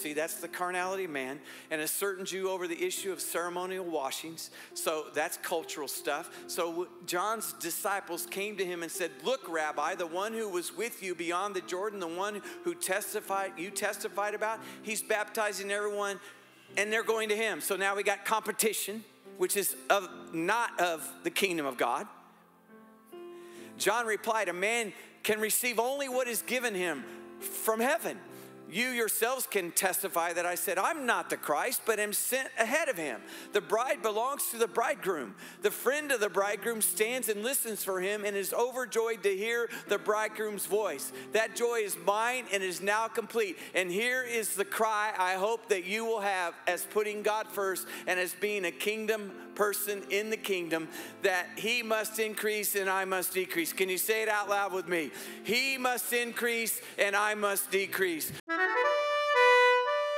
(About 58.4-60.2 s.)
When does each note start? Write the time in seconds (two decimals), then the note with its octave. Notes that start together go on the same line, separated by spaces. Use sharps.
58.49 E4
58.57 F#4
58.67 A4
58.75 B4
58.84 D5
59.35 B4
59.87 D5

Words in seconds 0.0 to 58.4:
See, that's the carnality man, and a certain Jew over the issue of ceremonial washings. So that's cultural stuff. So John's disciples came to him and said, Look, Rabbi, the one who was with you beyond the Jordan, the one who testified, you testified about, he's baptizing everyone, and they're going to him. So now we got competition, which is of not of the kingdom of God. John replied, A man can receive only what is given him from heaven. You yourselves can testify that I said, I'm not the Christ, but am sent ahead of him. The bride belongs to the bridegroom. The friend of the bridegroom stands and listens for him and is overjoyed to hear the bridegroom's voice. That joy is mine and is now complete. And here is the cry I hope that you will have as putting God first and as being a kingdom person in the kingdom that he must increase and I must decrease. Can you say it out loud with me? He must increase and I must decrease.